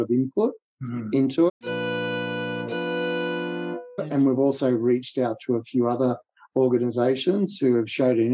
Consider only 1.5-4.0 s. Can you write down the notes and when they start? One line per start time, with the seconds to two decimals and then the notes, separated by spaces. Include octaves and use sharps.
1.63 A#2 F3 A#3 D4 B4
2.69 F3 B3 D4 F4 B4